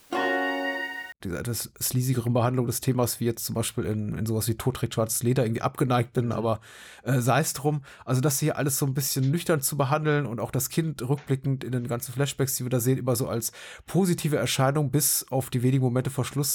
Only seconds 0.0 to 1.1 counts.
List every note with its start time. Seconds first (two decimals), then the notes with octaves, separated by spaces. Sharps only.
0.13 C#4 F4 F#4 A#4 F#5 A#5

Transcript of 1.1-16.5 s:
dieser etwas sleasigeren Behandlung des Themas, wie jetzt zum Beispiel in, in sowas wie Tod trägt schwarzes Leder irgendwie abgeneigt bin, aber äh, sei es drum. Also das hier alles so ein bisschen nüchtern zu behandeln und auch das Kind rückblickend in den ganzen Flashbacks, die wir da sehen, immer so als positive Erscheinung bis auf die wenigen Momente vor Schluss